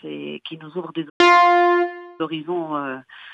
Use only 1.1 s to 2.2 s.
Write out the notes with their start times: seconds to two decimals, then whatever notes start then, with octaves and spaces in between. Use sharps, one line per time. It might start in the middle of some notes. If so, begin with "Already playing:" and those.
1.20 F4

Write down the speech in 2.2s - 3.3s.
horizons euh,